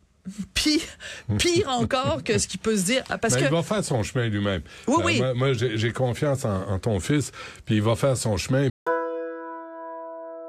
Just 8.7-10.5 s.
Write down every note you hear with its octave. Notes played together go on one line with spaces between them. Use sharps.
E4 B4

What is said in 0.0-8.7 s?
pire, pire encore que ce qui peut se dire? Parce Ben, que Il va faire son chemin lui-même. Oui, Euh, oui. Moi, moi, j'ai confiance en, en ton fils, puis il va faire son chemin.